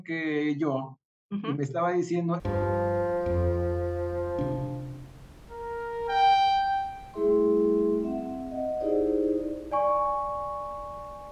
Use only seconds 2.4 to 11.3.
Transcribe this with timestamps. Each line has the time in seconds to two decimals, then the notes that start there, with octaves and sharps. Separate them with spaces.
2.45 G2 F3
3.26 F2
4.39 C3 D4
5.51 A#4
6.09 G5
7.14 G3 A3 E4 G#4 E5 C6
8.03 C4 E5 F#5
8.51 D#5 F#5
8.80 D#4 E4 G4 G#4 C5 D5
9.71 D5 G#5 C#6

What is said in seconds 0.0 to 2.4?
que yo, y me estaba diciendo,